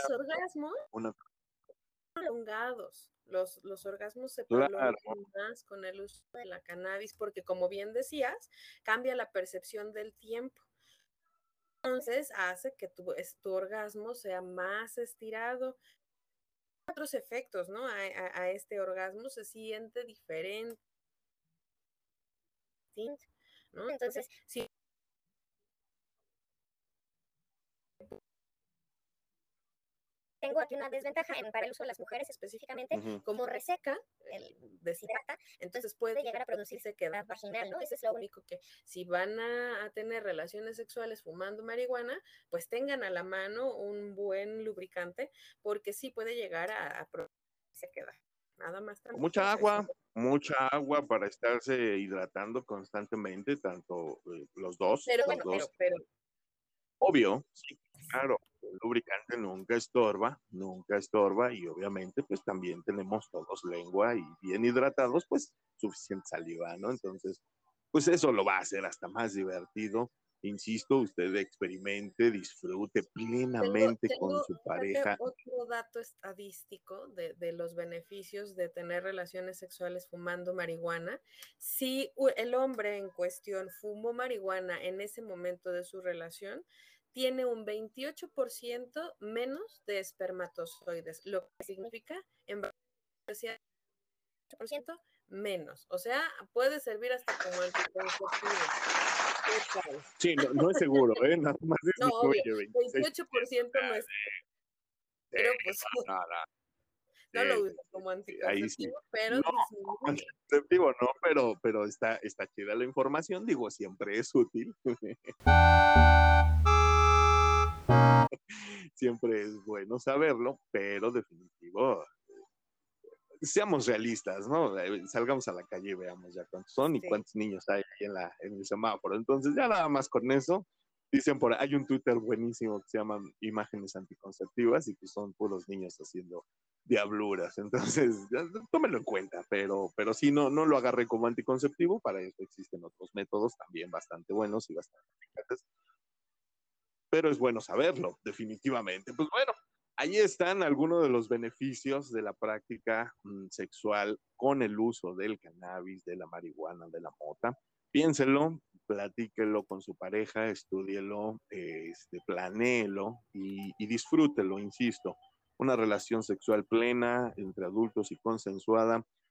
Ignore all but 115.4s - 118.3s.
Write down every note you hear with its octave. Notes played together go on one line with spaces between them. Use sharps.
E2 D4 F#5 G5
D#2
G#4 D6 E6
B2 A#3 C#4 D#4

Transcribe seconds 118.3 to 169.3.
siempre es bueno saberlo, pero definitivo, seamos realistas, ¿no? Eh, salgamos a la calle y veamos ya cuántos son y cuántos niños hay ahí en, la, en el semáforo. Entonces, ya nada más con eso, dicen por hay un Twitter buenísimo que se llama Imágenes Anticonceptivas y que son puros niños haciendo diabluras. Entonces, tómelo en cuenta, pero, pero sí, no, no lo agarré como anticonceptivo, para eso existen otros métodos también bastante buenos y bastante eficaces. Pero es bueno saberlo, definitivamente. Pues bueno, ahí están algunos de los beneficios de la práctica mm, sexual con el uso del cannabis, de la marihuana, de la mota. Piénselo, platíquelo con su pareja, estúdielo, este, planéelo y disfrútelo, insisto. Una relación sexual plena entre adultos y consensuada